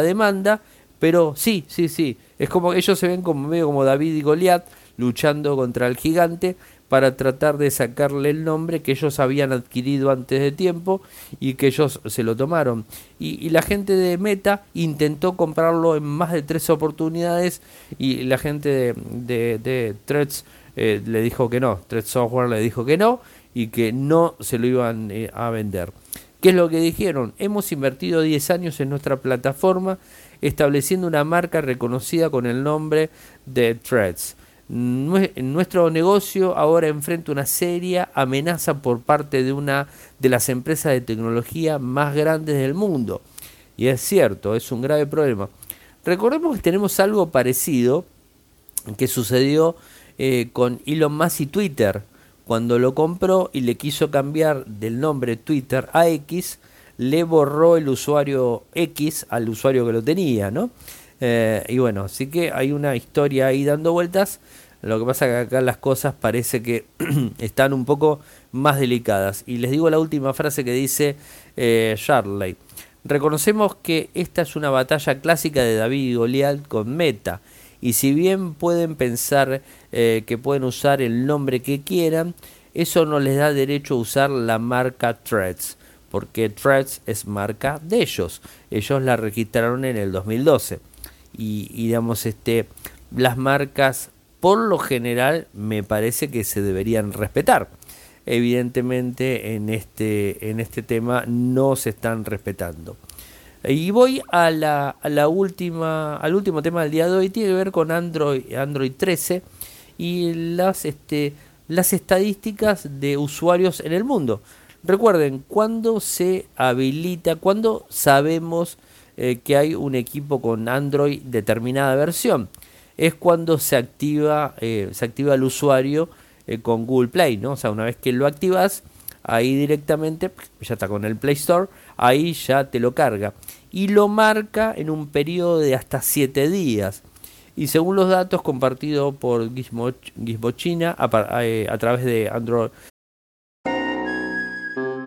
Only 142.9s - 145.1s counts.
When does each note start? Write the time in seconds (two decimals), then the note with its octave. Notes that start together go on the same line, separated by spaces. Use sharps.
143.65 B1 C#4 C5 F#5 A#5
144.06 G#6
144.76 C3